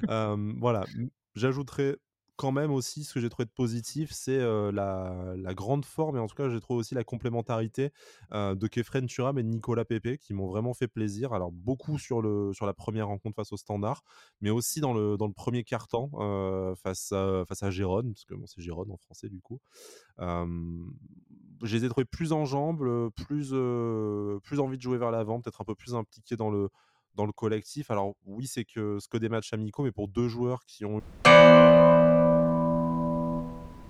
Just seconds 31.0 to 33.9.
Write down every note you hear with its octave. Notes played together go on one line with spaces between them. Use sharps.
E3 B3 C5 D5